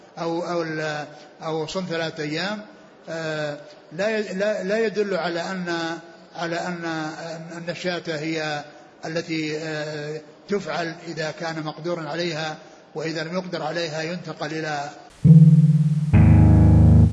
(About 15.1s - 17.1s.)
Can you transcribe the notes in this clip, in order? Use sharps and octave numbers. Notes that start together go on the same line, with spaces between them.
D3 E3
D#2 G#2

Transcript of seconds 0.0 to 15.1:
أو أو أو صم ثلاثة أيام. آه، لا لا يدل على أن على أن أن الشاة هي التي آه، تفعل إذا كان مقدورا عليها وإذا لم يقدر عليها ينتقل إلى